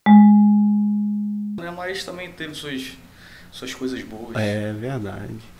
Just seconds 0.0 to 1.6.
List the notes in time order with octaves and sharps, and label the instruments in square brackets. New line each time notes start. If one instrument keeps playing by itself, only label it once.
[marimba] G#3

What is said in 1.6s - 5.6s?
né, mas também teve suas suas coisas boas. É verdade.